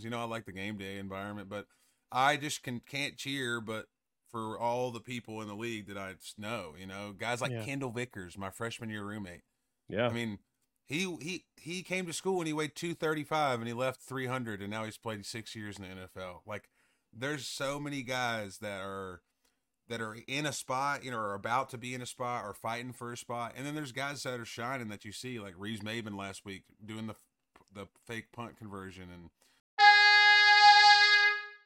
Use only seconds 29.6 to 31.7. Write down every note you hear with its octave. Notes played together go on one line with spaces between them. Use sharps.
G#4 G#5